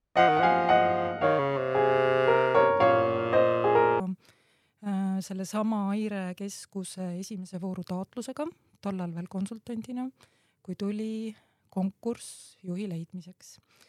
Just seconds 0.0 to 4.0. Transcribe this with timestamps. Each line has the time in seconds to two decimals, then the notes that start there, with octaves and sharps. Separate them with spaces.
0.16 F3 D#5 F#5
0.29 D#3
0.37 F#5
0.40 F3 F5 G#5
0.69 D#5 F#5
1.21 D#3 C#5 F5
1.39 C#3
1.57 C3
1.75 G#4
2.28 A#4
2.55 A#4 C#5
2.80 A#2 C#5 F5
3.33 C5 D#5
3.64 G#4
3.75 A#4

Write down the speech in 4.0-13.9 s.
äh, Äh, sellesama Aire keskuse esimese vooru taotlusega, tollal veel konsultandina, kui tuli konkurss juhi leidmiseks.